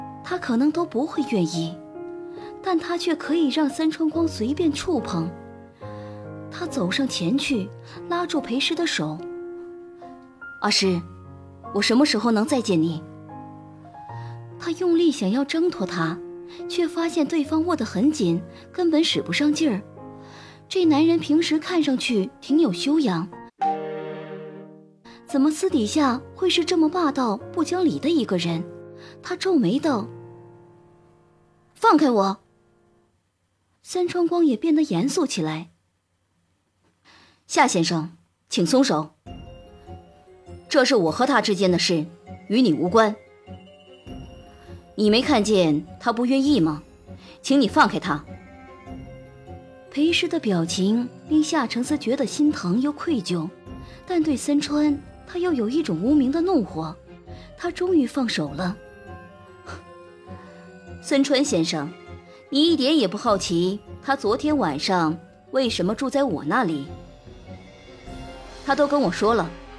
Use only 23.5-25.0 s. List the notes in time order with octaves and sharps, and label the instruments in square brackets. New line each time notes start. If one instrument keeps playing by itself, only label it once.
[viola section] D#3 G3 [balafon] G5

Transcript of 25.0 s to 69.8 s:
怎么私底下会是这么霸道不讲理的一个人？他皱眉道：“放开我！”三川光也变得严肃起来。夏先生，请松手。这是我和他之间的事，与你无关。你没看见他不愿意吗？请你放开他。裴师的表情令夏承思觉得心疼又愧疚，但对森川，他又有一种无名的怒火。他终于放手了。森川先生。你一点也不好奇他昨天晚上为什么住在我那里？他都跟我说了，